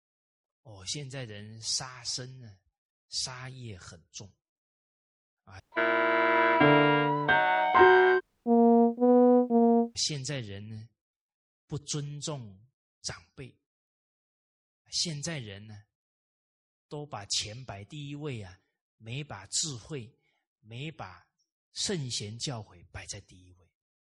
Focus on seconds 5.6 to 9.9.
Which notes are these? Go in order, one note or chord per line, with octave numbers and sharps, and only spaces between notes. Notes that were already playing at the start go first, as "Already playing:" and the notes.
A#2 E4 B5
D3 A#3
F#3 D#4 F#5 G6
B2 F#4 A#5 C6 G6
A#3
B3
A#3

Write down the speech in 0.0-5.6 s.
哦，现在人杀生呢，杀业很重啊。